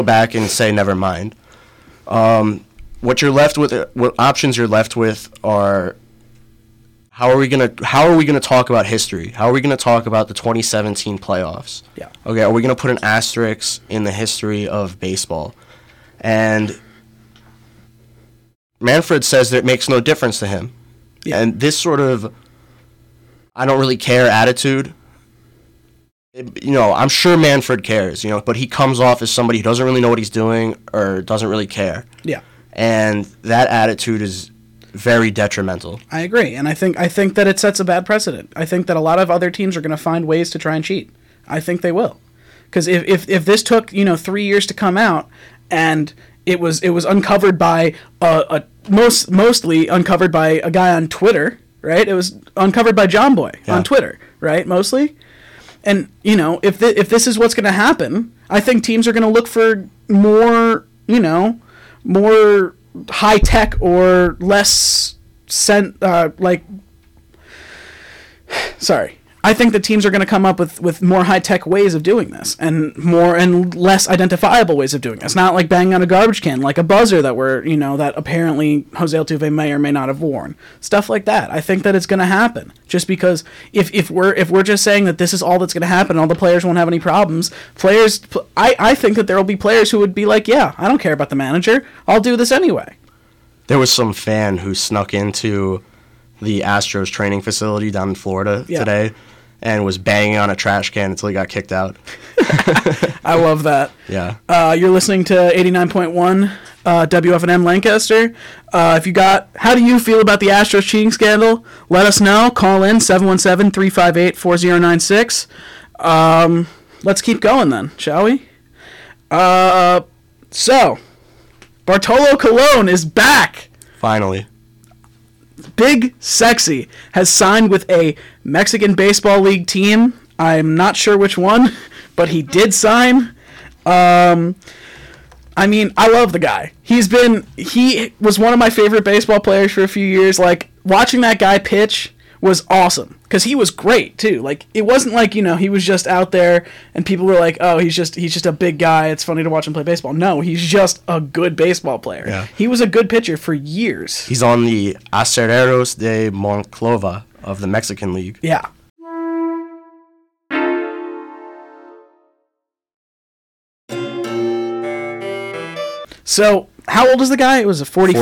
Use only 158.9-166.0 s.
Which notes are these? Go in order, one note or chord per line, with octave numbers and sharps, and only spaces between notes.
E4
C#4 D#4 F4 A4
C3 C#4 F4
A#2 C4 A4
D3
G3
E3
D5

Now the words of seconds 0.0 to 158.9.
go back and say never mind. Um, what you're left with, what options you're left with are how are we gonna how are we gonna talk about history? How are we gonna talk about the 2017 playoffs? Yeah. Okay, are we gonna put an asterisk in the history of baseball? And Manfred says that it makes no difference to him. Yeah. And this sort of I don't really care attitude. It- you know, I'm sure Manfred cares, you know, but he comes off as somebody who doesn't really know what he's doing or doesn't really care. Yeah. And that attitude is very detrimental. I agree, and I think I think that it sets a bad precedent. I think that a lot of other teams are going to find ways to try and cheat. I think they will, because if, if if this took you know three years to come out, and it was it was uncovered by a, a most mostly uncovered by a guy on Twitter, right? It was uncovered by Jomboy Yeah. on Twitter, right? Mostly. And you know, if thi- if this is what's going to happen, I think teams are going to look for more, you know, more high tech or less sent uh, like. Sorry. I think the teams are going to come up with, with more high tech ways of doing this, and more and less identifiable ways of doing this. Not like banging on a garbage can, like a buzzer that we're you know that apparently Jose Altuve may or may not have worn. Stuff like that. I think that it's going to happen just because if, if we're if we're just saying that this is all that's going to happen, all the players won't have any problems. Players, I I think that there will be players who would be like, yeah, I don't care about the manager. I'll do this anyway. There was some fan who snuck into the Astros training facility down in Florida Yeah. today and was banging on a trash can until he got kicked out. I love that. Yeah. Uh, you're listening to 89.1 uh, WFNM Lancaster. Uh, if you got, how do you feel about the Astros cheating scandal? Let us know. Call in 717 358 4096. Um, Let's keep going then, shall we? Uh, so, Bartolo Colon is back. Finally. Big Sexy has signed with a Mexican Baseball League team. I'm not sure which one, but he did sign. Um, I mean, I love the guy. He's been he was one of my favorite baseball players for a few years. Like watching that guy pitch was awesome because he was great too. Like it wasn't like you know he was just out there and people were like, oh, he's just he's just a big guy. It's funny to watch him play baseball. No, he's just a good baseball player. Yeah. He was a good pitcher for years. He's on the Acereros de Monclova of the Mexican League. Yeah.